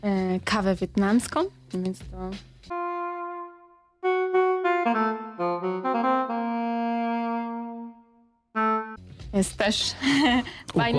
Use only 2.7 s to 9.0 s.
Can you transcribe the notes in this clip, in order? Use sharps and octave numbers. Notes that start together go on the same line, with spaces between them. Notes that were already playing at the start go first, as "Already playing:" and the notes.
Already playing: F4
F#4
F#4
F4
A#3
A3
F3
F#3
C4
A#3
C4
A#3
A3